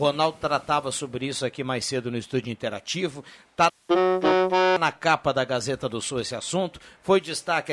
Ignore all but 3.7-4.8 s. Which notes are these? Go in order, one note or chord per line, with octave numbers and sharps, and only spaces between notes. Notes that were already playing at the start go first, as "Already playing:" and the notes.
F3
F#3
D#3 F#3
F#3